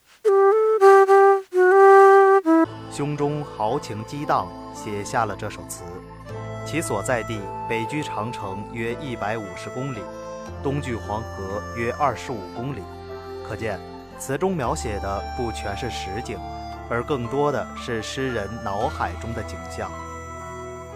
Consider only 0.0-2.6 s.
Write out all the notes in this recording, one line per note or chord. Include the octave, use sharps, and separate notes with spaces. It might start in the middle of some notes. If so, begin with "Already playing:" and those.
A4
G4
A4
G4
G4
F#4
G4
E4